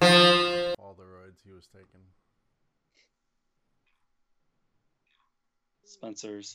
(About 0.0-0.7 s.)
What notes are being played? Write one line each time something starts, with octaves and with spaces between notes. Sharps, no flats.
F3